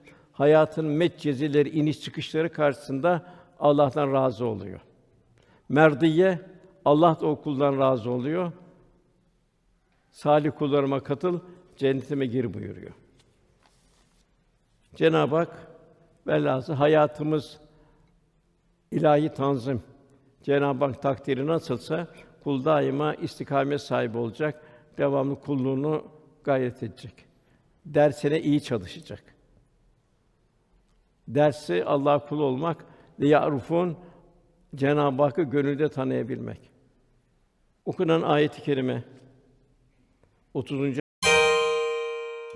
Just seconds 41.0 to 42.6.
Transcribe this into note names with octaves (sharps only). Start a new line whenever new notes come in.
A#4 D#5 G5 C6